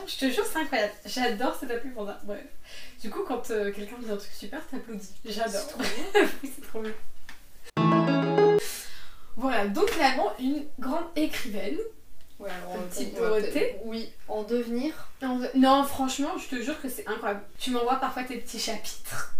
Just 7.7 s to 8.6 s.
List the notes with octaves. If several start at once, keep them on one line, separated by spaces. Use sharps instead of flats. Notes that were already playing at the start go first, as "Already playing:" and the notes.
E3 A3
E4
C#4
G#4
G#4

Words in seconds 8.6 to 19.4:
Voilà, donc finalement, une grande écrivaine. Ouais, alors, Petite Dorothée. Oui, en devenir. Non, franchement, je te jure que c'est incroyable. Tu m'envoies parfois tes petits chapitres.